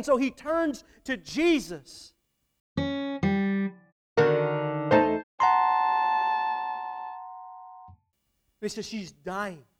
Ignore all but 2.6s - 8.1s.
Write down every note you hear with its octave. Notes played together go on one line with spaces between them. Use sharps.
C#4
G3
D3 D#3 F#4 A#4
E2 A3 D#4 C5 A5
F#5 A5 A#5 C6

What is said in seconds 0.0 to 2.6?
And so he turns to Jesus.